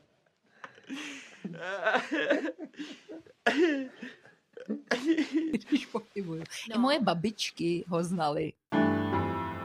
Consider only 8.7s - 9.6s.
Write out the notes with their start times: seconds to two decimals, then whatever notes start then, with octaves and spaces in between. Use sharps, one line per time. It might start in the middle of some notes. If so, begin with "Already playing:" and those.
8.72 G2 E3 A3 D4
9.12 F2 E3 G3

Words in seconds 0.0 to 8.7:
Když pochybuju. No. I moje babičky ho znali.